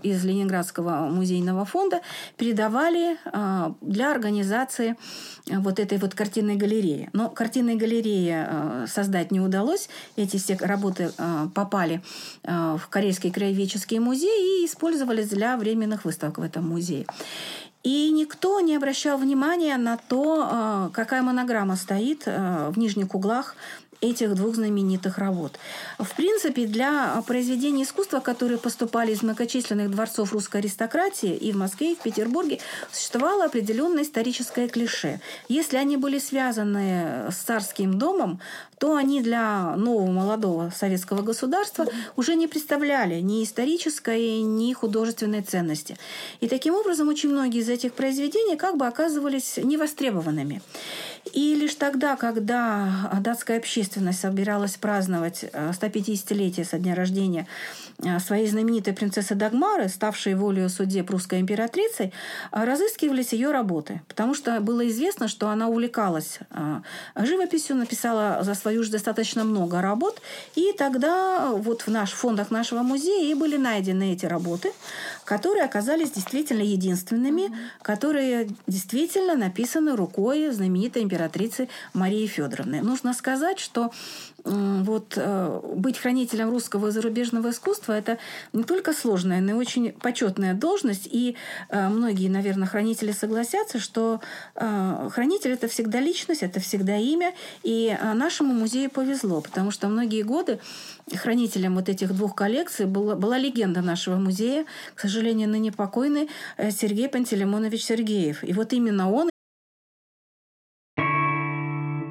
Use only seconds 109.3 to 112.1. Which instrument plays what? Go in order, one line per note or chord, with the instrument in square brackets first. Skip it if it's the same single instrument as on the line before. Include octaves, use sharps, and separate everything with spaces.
[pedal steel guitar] D3 E4 C#6